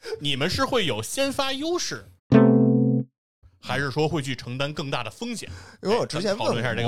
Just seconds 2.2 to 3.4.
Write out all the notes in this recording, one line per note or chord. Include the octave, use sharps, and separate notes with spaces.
C3 A3 B3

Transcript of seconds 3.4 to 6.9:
还是说会去承担更大的风险？因为我之前哎咱讨论一下这个。